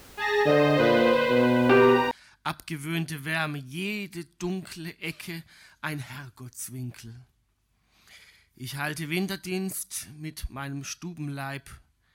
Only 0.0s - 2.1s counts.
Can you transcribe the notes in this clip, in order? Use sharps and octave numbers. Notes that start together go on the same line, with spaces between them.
G#4 A5 A#6
D3 C5 D#5
A#2 B4
B2
G4 A#5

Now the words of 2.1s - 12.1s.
abgewöhnte Wärme, jede dunkle Ecke ein Herrgottswinkel. Ich halte Winterdienst mit meinem Stubenleib.